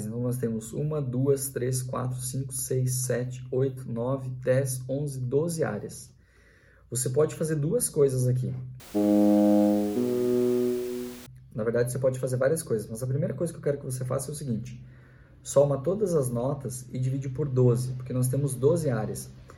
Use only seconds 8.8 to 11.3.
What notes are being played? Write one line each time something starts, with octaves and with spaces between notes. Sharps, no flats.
G#2
B2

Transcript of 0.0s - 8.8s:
Então, nós temos uma, duas, três, quatro, cinco, seis, sete, oito, nove, dez, onze, doze áreas. Você pode fazer duas coisas aqui.